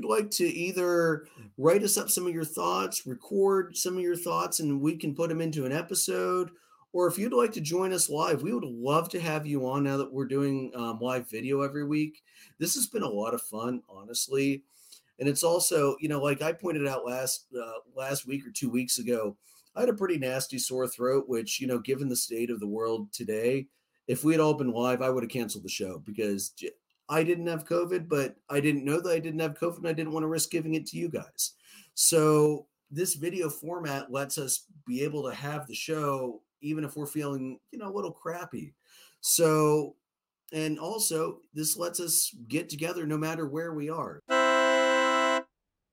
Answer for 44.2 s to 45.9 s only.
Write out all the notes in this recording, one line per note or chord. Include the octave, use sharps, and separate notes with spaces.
C4 E4 C5 E5 E6 F#6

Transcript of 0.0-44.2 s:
like to either write us up some of your thoughts, record some of your thoughts, and we can put them into an episode, or if you'd like to join us live, we would love to have you on now that we're doing um, live video every week. This has been a lot of fun, honestly. And it's also, you know, like I pointed out last uh, last week or two weeks ago, I had a pretty nasty sore throat, which, you know, given the state of the world today, if we had all been live, I would have canceled the show because I didn't have COVID, but I didn't know that I didn't have COVID and I didn't want to risk giving it to you guys. So this video format lets us be able to have the show even if we're feeling, you know, a little crappy. So, and also this lets us get together no matter where we are.